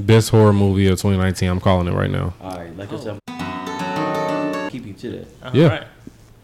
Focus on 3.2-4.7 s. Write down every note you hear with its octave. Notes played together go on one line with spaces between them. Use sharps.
B3
F#2
A4
F#3
D#3
A4
D4
C#5